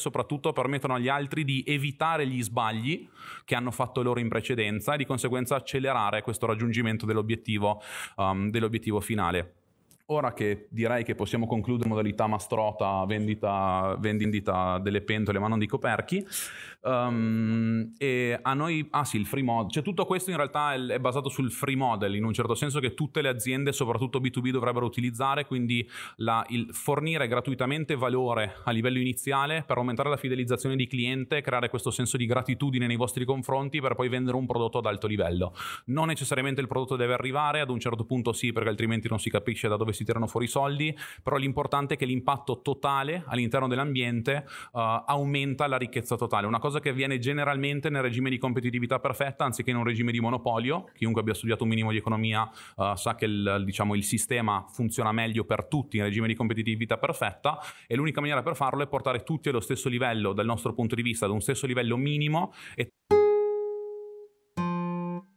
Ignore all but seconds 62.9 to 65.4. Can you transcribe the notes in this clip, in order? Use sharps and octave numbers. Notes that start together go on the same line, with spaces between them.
G#4
F3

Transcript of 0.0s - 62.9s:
soprattutto permettono agli altri di evitare gli sbagli che hanno fatto loro in precedenza e di conseguenza accelerare questo raggiungimento dell'obiettivo, um, dell'obiettivo finale. Ora che direi che possiamo concludere modalità mastrota, vendita, vendita delle pentole ma non di coperchi, um, e a noi, ah sì, il free model, cioè tutto questo in realtà è, è, basato sul free model, in un certo senso che tutte le aziende, soprattutto B2B, dovrebbero utilizzare, quindi la, il fornire gratuitamente valore a livello iniziale per aumentare la fidelizzazione di cliente, creare questo senso di gratitudine nei vostri confronti per poi vendere un prodotto ad alto livello. Non necessariamente il prodotto deve arrivare, ad un certo punto sì, perché altrimenti non si capisce da dove si tirano fuori i soldi, però l'importante è che l'impatto totale all'interno dell'ambiente uh, aumenta la ricchezza totale, una cosa che avviene generalmente nel regime di competitività perfetta anziché in un regime di monopolio. Chiunque abbia studiato un minimo di economia uh, sa che il, diciamo, il sistema funziona meglio per tutti in regime di competitività perfetta e l'unica maniera per farlo è portare tutti allo stesso livello dal nostro punto di vista, ad un stesso livello minimo e